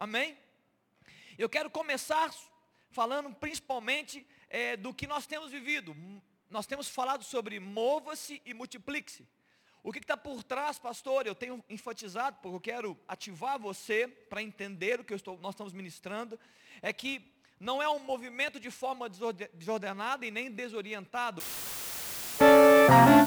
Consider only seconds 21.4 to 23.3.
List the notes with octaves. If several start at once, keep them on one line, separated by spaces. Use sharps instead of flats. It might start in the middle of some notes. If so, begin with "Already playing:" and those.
C#4 A4 D5
C3 F3 A#3 A#5
F3 A3 C#4 D4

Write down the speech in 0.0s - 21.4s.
Amém? Eu quero começar falando principalmente é, do que nós temos vivido. Nós temos falado sobre mova-se e multiplique-se. O que está por trás, pastor? Eu tenho enfatizado, porque eu quero ativar você para entender o que estou, nós estamos ministrando, é que não é um movimento de forma desordenada e nem desorientado.